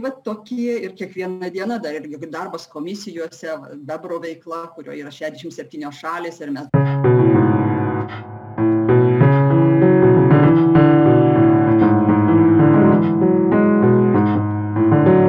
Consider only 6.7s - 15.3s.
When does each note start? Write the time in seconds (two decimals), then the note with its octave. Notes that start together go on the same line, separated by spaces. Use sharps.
6.74 C#3
7.04 B2
7.19 A2
7.34 G#2
8.58 A2
8.89 B2
9.20 C#3
9.50 E3
9.82 F#3
10.02 B2
10.17 C#3
10.31 D3
10.43 E3
10.75 D3
11.06 B2
11.36 A2
11.67 A2
11.81 G#2
12.09 G#2
12.28 E3
12.59 D3
12.74 G#3
12.81 F#3
12.91 E3
13.21 F#3
13.52 G#3
13.82 B2
14.14 G#2
14.35 G#2
14.76 A2
14.92 D3
15.06 F#3